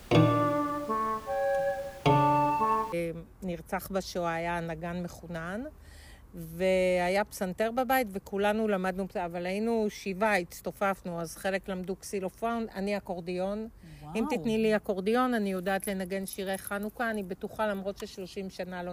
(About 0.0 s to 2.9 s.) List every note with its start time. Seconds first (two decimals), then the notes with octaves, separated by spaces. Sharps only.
0.11 A#2 D#3 D4
0.87 A3
1.27 C#5 G5
2.06 C#3 D4 A5
2.58 A3